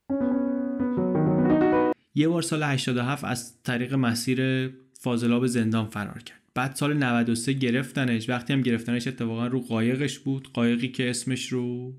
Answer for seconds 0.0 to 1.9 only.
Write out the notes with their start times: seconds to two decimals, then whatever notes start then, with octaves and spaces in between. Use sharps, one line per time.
0.10 C#4
0.20 B3
0.31 C#4
0.80 B3
0.97 F#3
1.15 D#3
1.26 F#3
1.38 B3
1.45 F#4
1.50 D#4
1.61 F#4
1.72 B4